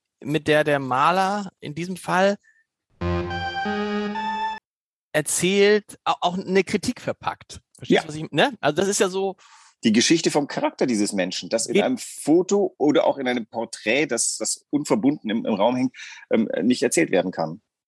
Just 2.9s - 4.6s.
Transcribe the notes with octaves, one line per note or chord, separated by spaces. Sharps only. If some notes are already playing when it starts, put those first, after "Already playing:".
F2
G5
G#3
A5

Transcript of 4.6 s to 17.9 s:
erzählt, auch eine Kritik verpackt. Verstehst ja. was ich, ne? Also das ist ja so. Die Geschichte vom Charakter dieses Menschen, das in einem Foto oder auch in einem Porträt, das, das unverbunden im, im Raum hängt, ähm, nicht erzählt werden kann.